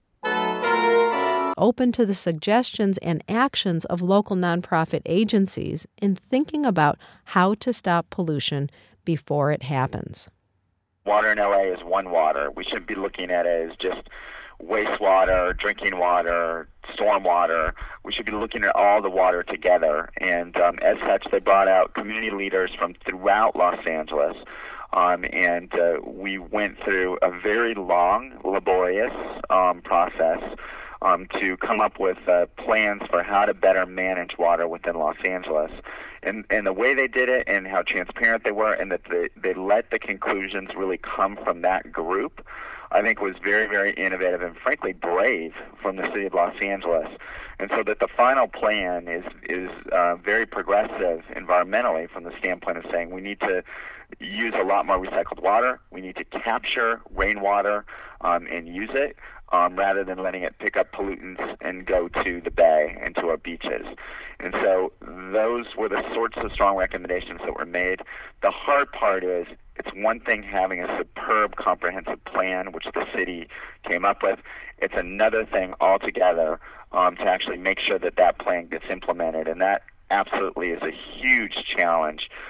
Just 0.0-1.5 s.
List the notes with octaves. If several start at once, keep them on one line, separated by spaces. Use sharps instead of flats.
F#3 A3 D#4 A4 B4 A5
B2 A3 F4 A#4
C#4 F#4 A4 D5 E5 B5